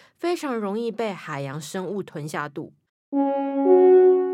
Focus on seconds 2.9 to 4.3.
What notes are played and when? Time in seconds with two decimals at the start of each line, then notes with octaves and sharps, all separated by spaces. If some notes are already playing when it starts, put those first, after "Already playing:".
3.13 C#4
3.65 F#4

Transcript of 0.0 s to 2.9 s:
非常容易被海洋生物吞下肚。